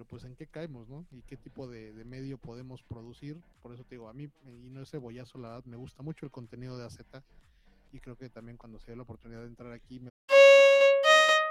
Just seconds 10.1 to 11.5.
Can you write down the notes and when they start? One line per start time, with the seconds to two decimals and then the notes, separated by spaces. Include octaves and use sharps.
10.31 C#5
11.05 D#5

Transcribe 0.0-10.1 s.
pues en qué caemos, ¿no? Y qué tipo de, medio podemos producir. Por eso te digo, a mí, y no es cebollazo, la verdad, me gusta mucho el contenido de AZ. Y creo que también cuando se dio la oportunidad de entrar aquí, me